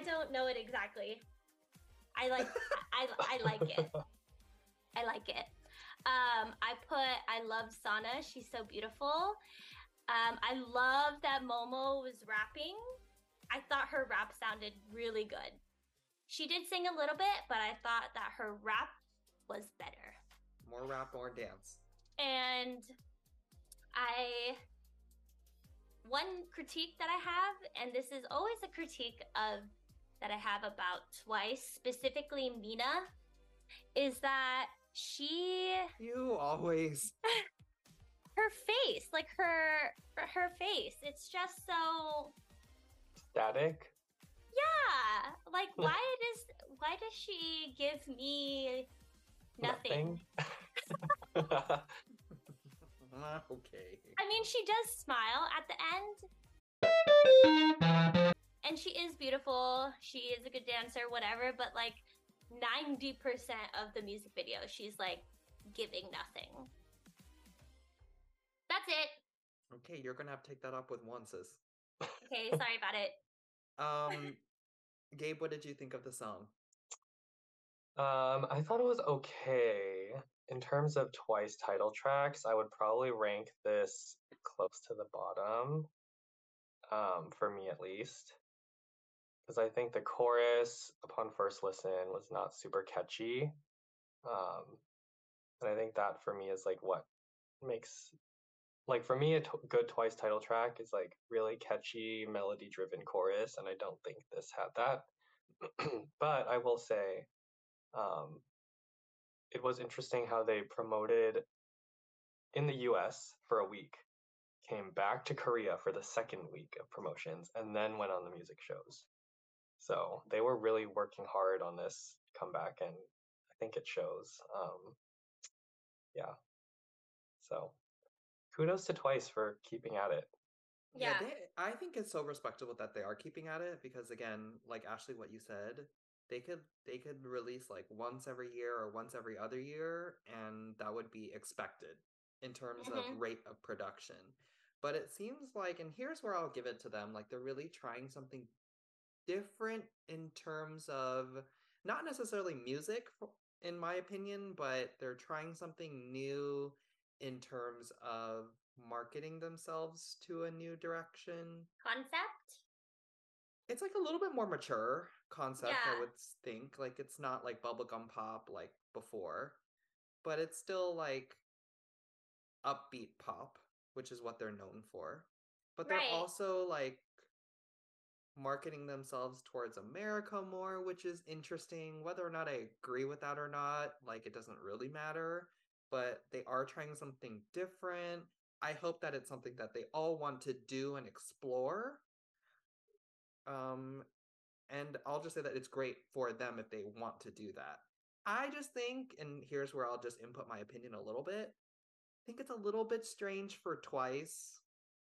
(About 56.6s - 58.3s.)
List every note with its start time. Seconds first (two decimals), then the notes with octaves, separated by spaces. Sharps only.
56.84 E5
57.08 D5
57.25 C5
57.44 D#4
57.81 E3
58.14 F3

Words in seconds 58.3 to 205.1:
and she is beautiful. She is a good dancer, whatever. But like, ninety percent of the music video, she's like giving nothing. That's it. Okay, you're gonna have to take that up with one. Okay, sorry about it. Um, Gabe, what did you think of the song? Um, I thought it was okay. In terms of twice title tracks, I would probably rank this close to the bottom. Um, for me at least. Because I think the chorus upon first listen was not super catchy. Um, and I think that for me is like what makes like for me a t- good twice title track is like really catchy melody driven chorus and I don't think this had that. but I will say um, it was interesting how they promoted in the US for a week, came back to Korea for the second week of promotions, and then went on the music shows. So they were really working hard on this comeback, and I think it shows. Um, yeah. So kudos to Twice for keeping at it. Yeah. they, I think it's so respectable that they are keeping at it because again, like Ashley, what you said, they could they could release like once every year or once every other year, and that would be expected in terms of Mhm. rate of production. But it seems like, and here's where I'll give it to them, like they're really trying something different in terms of not necessarily music, in my opinion, but they're trying something new in terms of marketing themselves to a new direction. Concept. It's like a little bit more mature concept, I would think. Like it's not like bubblegum pop like before, but it's still like upbeat pop, which is what they're known for. But they're Right. also like marketing themselves towards America more, which is interesting. Whether or not I agree with that or not, like it doesn't really matter, but they are trying something different. I hope that it's something that they all want to do and explore. Um and I'll just say that it's great for them if they want to do that. I just think and here's where I'll just input my opinion a little bit. I think it's a little bit strange for Twice